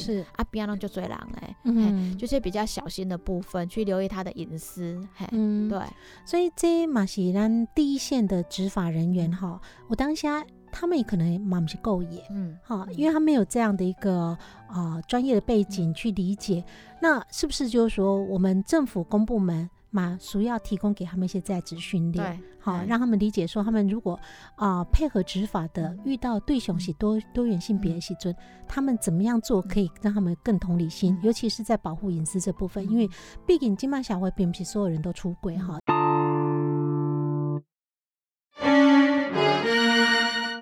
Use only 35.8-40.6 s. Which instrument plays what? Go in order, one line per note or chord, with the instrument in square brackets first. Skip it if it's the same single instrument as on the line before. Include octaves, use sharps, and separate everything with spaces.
[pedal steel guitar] D3 F4 A5 A#5 D#6
[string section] C#4 D4 D5
F#2 D3 G#4
A#3 A#4 F#6 A#6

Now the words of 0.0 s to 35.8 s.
是啊，不要弄就追狼哎，嗯，就是比较小心的部分，去留意他的隐私。嘿，嗯，对。所以这马西兰第一线的执法人员哈，我当下他们也可能蛮不是够野，嗯，哈，因为他没有这样的一个啊专业的背景去理解。那是不是就是说，我们政府公部门？嘛，主要提供给他们一些在职训练，好让他们理解说，他们如果啊配合执法的，遇到对象是多多元性别时尊，他们怎么样做可以让他们更同理心，尤其是在保护隐私这部分，因为毕竟金马小会并不是所有人都出轨哈。